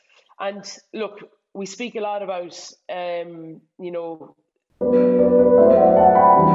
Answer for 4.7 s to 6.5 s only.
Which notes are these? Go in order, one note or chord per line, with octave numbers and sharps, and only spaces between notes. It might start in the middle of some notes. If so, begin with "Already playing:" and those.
F#3 B3 D4 B4 D5
B4 D5
B4 D5
F#3 A3 E4 C5 E5
D5 F#5
F#5 A5
G5 B5
E3 G3 D4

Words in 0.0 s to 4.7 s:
and look, we speak a lot about um, you know